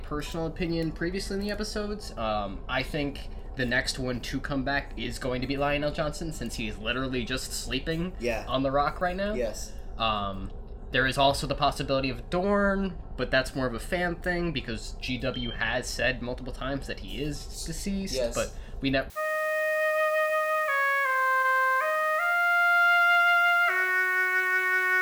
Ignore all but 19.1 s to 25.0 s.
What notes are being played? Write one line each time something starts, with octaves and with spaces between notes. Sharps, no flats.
D#5
C#5
C5
C5
D#5
F5
F#4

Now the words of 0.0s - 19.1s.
personal opinion previously in the episodes. Um, I think the next one to come back is going to be Lion El'Jonson since he's literally just sleeping Yeah. on the rock right now. Yes. Um, there is also the possibility of Dorn, but that's more of a fan thing because GW has said multiple times that he is deceased. Yes. But we ne-